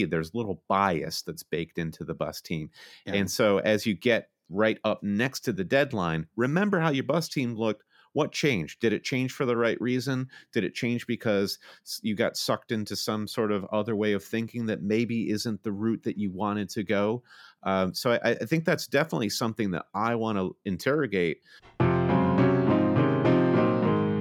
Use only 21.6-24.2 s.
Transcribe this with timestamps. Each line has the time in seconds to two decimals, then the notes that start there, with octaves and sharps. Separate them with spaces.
21.80 F2 C3 F3
22.09 F#2 C#3 G#3 C4
22.38 C3 F#3 C#4
22.67 G#2 F3 C4 D#4
22.96 C3 D#3 G#3 C#4
23.25 C3 F3 C4 D#4
23.53 A#2 F#3 C4 D#4
23.82 G#2 D#3 G#3